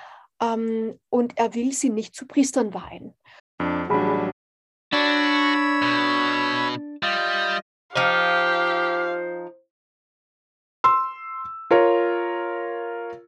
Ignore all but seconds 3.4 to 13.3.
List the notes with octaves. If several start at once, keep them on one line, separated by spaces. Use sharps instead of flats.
F2 D4
A1 F#3 G3 D4 G#4 B5
D4 F#4 C#5 B5 E6
B2
G3 F4 D#5
F3 D#4 G4 C5 F5
C6 E6
F4 A#4 C#5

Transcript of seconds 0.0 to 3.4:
ähm, und er will sie nicht zu Priestern weihen.